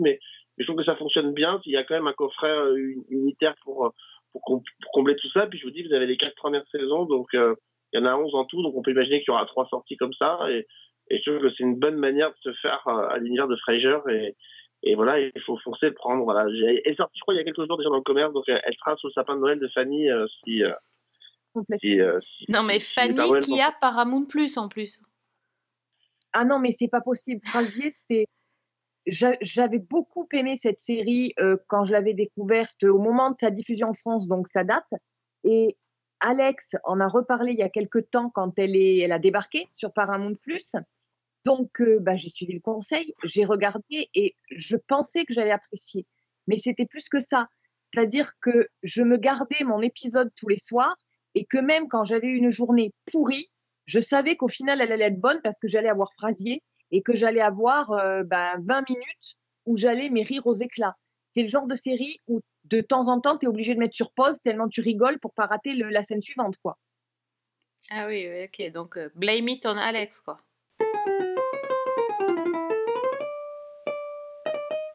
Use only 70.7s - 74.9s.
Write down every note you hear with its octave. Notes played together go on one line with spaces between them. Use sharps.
A4
G#4
G4
F#4
C5
C#5
C#5
C5
C5
A#4
G#4
G4
F4
E4
F4
E4
A4
A#4
B4
C5
C#5
D5
D5
D#5
D5
D#5